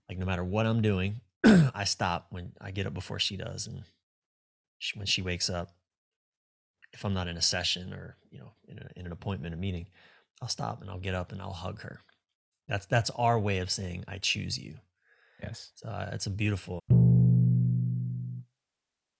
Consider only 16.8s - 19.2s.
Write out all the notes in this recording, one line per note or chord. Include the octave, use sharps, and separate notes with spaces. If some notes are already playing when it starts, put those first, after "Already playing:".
B2 F3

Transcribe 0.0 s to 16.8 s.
Like no matter what I'm doing, I stop when I get up before she does. And she, when she wakes up, if I'm not in a session or, you know, in, a, in an appointment, a meeting, I'll stop and I'll get up and I'll hug her. That's that's our way of saying I choose you. Yes. So uh, it's a beautiful.